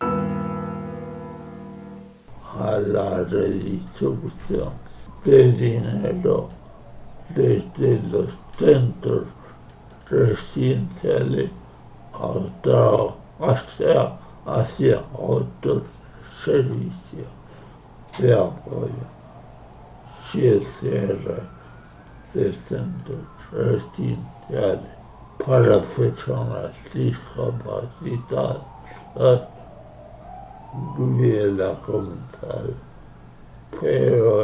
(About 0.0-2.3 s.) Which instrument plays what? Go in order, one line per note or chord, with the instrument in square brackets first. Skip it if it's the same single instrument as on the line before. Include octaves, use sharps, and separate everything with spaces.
[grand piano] D#1 G2 B3 E6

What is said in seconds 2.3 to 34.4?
a la redistribución de dinero desde los centros residenciales hasta hacia otros servicios de apoyo. Si el cierre de centros residenciales para personas discapacitadas hubiera comenzado, pero